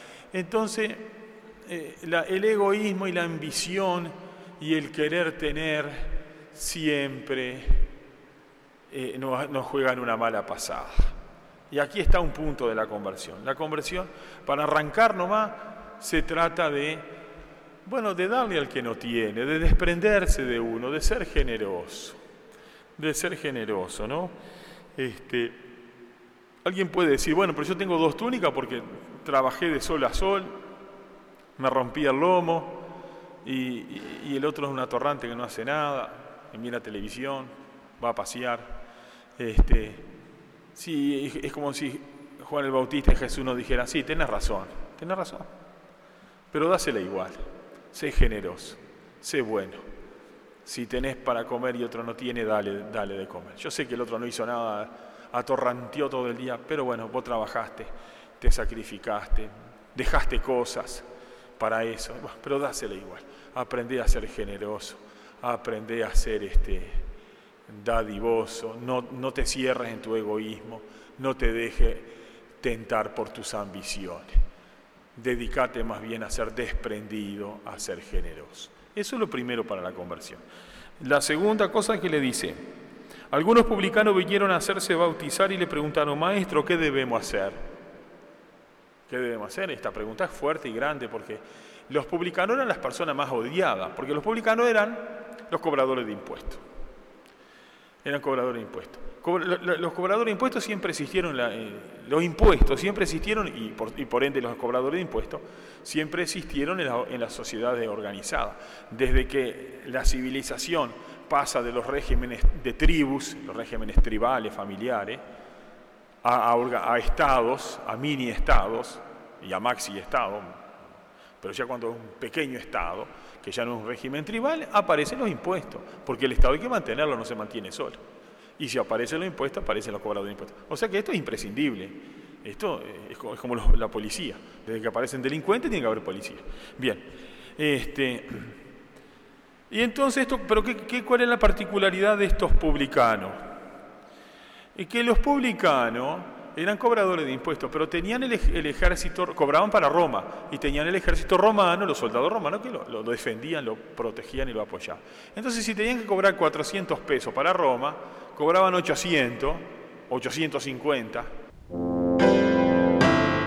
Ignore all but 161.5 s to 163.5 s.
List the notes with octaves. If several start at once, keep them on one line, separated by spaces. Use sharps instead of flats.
F2 A2 C4
F3 G3 B4
G1 E4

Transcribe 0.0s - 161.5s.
Entonces, eh, el egoísmo y la ambición y el querer tener siempre eh, nos, juegan una mala pasada. Y aquí está un punto de la conversión. La conversión, para arrancar nomás, se trata de, bueno, de darle al que no tiene, de desprenderse de uno, de ser generoso, de ser generoso, ¿no? Este, alguien puede decir, bueno, pero yo tengo dos túnicas porque trabajé de sol a sol, me rompí el lomo y, el otro es un atorrante que no hace nada, mira televisión, va a pasear. Este, Sí, es como si Juan el Bautista y Jesús nos dijeran, sí, tenés razón, tenés razón, pero dásela igual, sé generoso, sé bueno. Si tenés para comer y otro no tiene, dale, dale de comer. Yo sé que el otro no hizo nada, atorranteó todo el día, pero bueno, vos trabajaste, te sacrificaste, dejaste cosas para eso, pero dásela igual. Aprendé a ser generoso, aprendé a ser este, dadivoso, no, no te cierres en tu egoísmo, no te deje tentar por tus ambiciones. Dedícate más bien a ser desprendido, a ser generoso. Eso es lo primero para la conversión. La segunda cosa que le dice, algunos publicanos vinieron a hacerse bautizar y le preguntaron, maestro, ¿qué debemos hacer? ¿Qué debemos hacer? Esta pregunta es fuerte y grande porque los publicanos eran las personas más odiadas, porque los publicanos eran los cobradores de impuestos eran cobradores de impuestos. Los cobradores de impuestos siempre existieron, eh, los impuestos siempre existieron, y por, ende los cobradores de impuestos, siempre existieron en, las sociedades organizadas. Desde que la civilización pasa de los regímenes de tribus, los regímenes tribales, familiares, a, a estados, a mini estados y a maxi estados, pero ya cuando es un pequeño Estado, que ya no es un régimen tribal, aparecen los impuestos, porque el Estado hay que mantenerlo, no se mantiene solo. Y si aparecen los impuestos, aparecen los cobradores de impuestos. O sea que esto es imprescindible. Esto es como la policía. Desde que aparecen delincuentes tiene que haber policía. Bien. Este, y entonces, esto, ¿pero qué, cuál es la particularidad de estos publicanos? Que los publicanos eran cobradores de impuestos, pero tenían el, ejército, cobraban para Roma, y tenían el ejército romano, los soldados romanos que lo, defendían, lo protegían y lo apoyaban. Entonces, si tenían que cobrar 400 pesos para Roma, cobraban 800, 850,